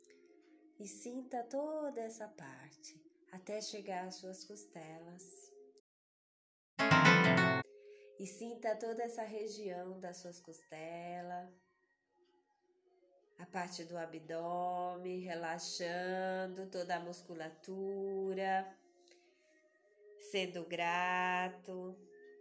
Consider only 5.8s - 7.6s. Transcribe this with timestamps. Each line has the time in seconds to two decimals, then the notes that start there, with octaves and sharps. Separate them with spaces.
6.79 G#3 A3 C#4 G#4
6.91 D3 D#3 F3 C4 A#4
7.05 F3 G3 B3 A4 B4
7.24 A2 C3
7.37 F#4